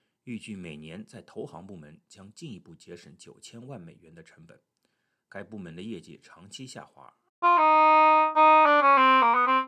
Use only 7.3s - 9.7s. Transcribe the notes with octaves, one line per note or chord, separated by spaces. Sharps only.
F4
D#4
D#4
D4
C#4
C4
A#3
B3
C4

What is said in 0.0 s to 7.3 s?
预计每年在投行部门将进一步节省九千万美元的成本。该部门的业绩长期下滑，